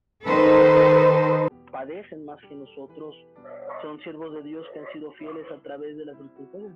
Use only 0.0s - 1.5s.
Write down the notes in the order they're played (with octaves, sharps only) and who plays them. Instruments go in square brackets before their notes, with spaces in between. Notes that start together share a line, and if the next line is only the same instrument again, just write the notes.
[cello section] D#3 D#4 A4 B4 C5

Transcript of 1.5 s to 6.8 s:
padecen más que nosotros, son siervos de Dios que han sido fieles a través de las circunstancias.